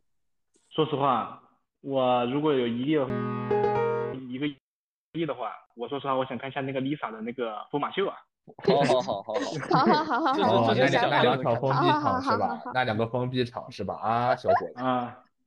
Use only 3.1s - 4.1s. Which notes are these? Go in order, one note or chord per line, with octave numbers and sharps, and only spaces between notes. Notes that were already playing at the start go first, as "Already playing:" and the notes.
Already playing: B2 G#3
G#4
G#4
A#4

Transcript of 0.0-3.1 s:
说实话，我如果有一亿